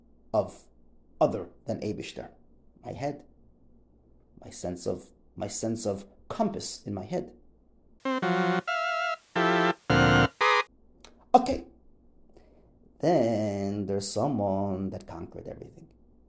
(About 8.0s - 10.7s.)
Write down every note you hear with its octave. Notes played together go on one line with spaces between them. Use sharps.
C4
F3 F#3
E5 F5
F3 E4 G4 A4
D2 A#2 F3 C4 F#5 F6
G#4 B4 A#5 C6 D6 D#6